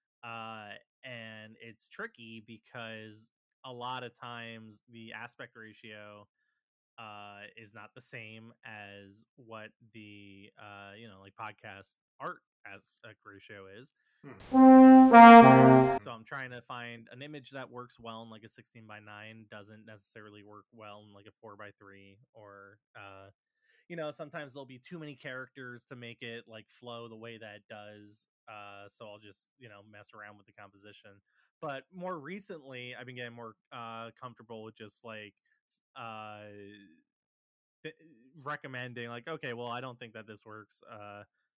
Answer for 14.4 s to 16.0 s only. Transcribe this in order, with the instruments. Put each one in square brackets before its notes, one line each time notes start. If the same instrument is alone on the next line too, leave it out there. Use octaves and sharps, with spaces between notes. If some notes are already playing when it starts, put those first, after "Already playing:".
[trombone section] C4
A#3
C3